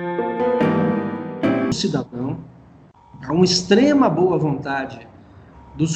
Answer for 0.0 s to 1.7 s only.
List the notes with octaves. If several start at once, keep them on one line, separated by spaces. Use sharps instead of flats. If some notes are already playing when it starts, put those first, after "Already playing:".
Already playing: F3
A#3
B3
G#2 E3 G3 A#3 D#4
A#2 G3 C4 C#4 E4